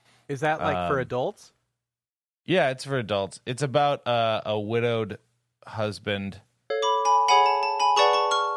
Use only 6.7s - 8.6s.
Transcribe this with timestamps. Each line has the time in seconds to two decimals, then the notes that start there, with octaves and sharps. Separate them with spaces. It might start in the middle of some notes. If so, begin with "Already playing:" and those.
Already playing: A4 C#5 F5
6.82 B5 D6
7.05 G#5 B5
7.28 G#4 C#5 F#5 G#5 B5
7.46 A5
7.63 A5
7.80 G#5 B5
7.96 G#4 B4 D5 F#5 A5 C#6
8.13 A5 C#6
8.31 C#6 F6